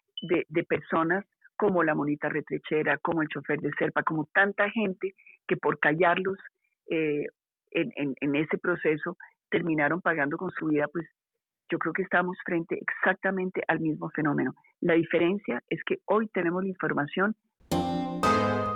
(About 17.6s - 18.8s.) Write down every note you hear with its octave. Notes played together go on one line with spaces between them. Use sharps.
F3 C4 D4
G#2 G#3 B3 A4 C5 D#5 E5 D#6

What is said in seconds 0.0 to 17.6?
de, personas como la monita retrechera, como el chofer de Serpa, como tanta gente que por callarlos eh, en, ese proceso terminaron pagando con su vida, pues yo creo que estamos frente exactamente al mismo fenómeno. La diferencia es que hoy tenemos la información